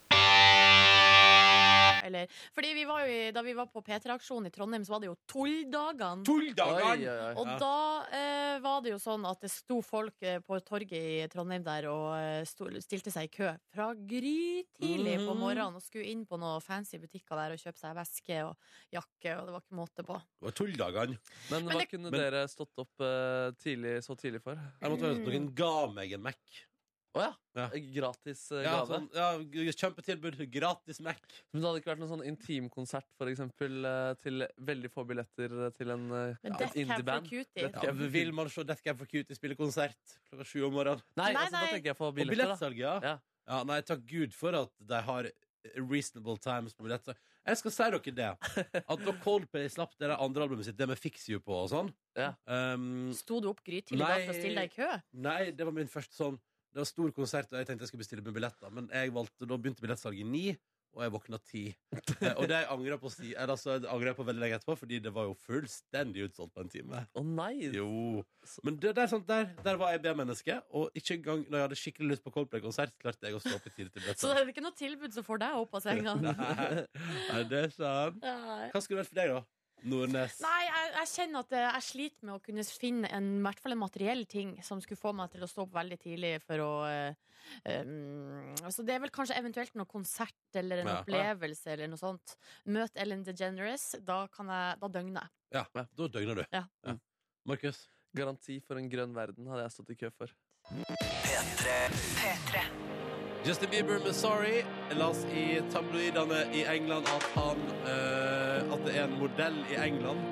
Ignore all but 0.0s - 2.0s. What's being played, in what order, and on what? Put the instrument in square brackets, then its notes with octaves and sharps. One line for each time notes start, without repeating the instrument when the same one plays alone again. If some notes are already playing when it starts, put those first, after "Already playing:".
[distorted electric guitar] D4 G4